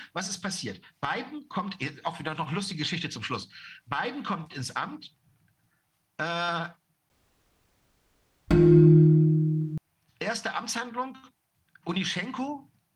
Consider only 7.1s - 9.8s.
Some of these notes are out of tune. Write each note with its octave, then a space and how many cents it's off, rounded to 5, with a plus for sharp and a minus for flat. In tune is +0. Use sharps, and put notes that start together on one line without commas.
D#3 +0 F4 +0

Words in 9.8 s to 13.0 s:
erste Amtshandlung. Unischenko,